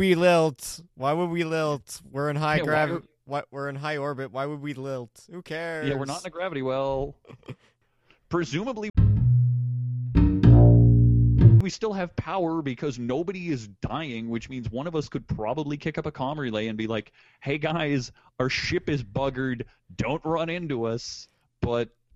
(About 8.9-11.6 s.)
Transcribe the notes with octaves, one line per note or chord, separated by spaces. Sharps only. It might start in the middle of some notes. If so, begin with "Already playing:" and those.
G#2
B2
F#2 D4
A#1
A2 D#4